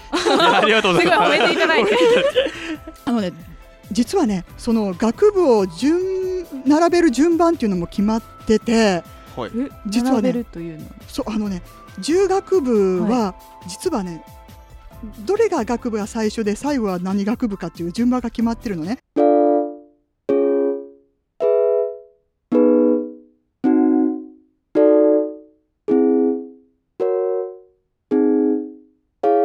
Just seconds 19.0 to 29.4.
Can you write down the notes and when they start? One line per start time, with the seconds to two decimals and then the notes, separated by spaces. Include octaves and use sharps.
19.16 D4 F4 A4 D5 F5
20.29 C#4 F4 G#4 C#5
21.40 G#4 B4 E5
22.52 B3 D#4 G#4 B4
23.64 C4 D#4 F#4
24.75 D#4 F#4 A4 D5
25.88 C4 E4 G#4
27.00 F#4 A#4 C#5
28.11 C4 D#4 G#4
29.23 E4 G#4 C#5 F5